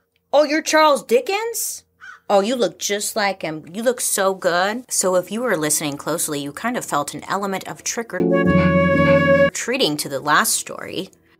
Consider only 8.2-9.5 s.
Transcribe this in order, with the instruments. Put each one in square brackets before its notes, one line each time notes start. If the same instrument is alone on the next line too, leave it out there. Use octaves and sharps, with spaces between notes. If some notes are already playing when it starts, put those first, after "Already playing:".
Already playing: [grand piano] F3 A3 C#4 F#4
[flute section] C#5
[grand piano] F2 D#3 F#3 [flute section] C#5
[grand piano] F2 D#3 A#3 C#4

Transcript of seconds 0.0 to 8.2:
Oh, you're Charles Dickens? Oh, you look just like him. You look so good. So, if you were listening closely, you kind of felt an element of trick or